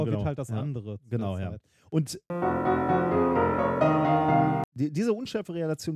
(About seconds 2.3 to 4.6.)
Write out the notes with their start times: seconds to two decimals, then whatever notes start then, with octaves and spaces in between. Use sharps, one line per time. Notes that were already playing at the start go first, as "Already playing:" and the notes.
Already playing: F3
2.42 F1 F#4
2.65 F1 F#4
2.89 F3 F#4
3.11 F2 G#4
3.35 F1 A#4
3.58 F1 C#5
3.81 D#3 D#5
4.05 D#3 F5
4.28 C2 F5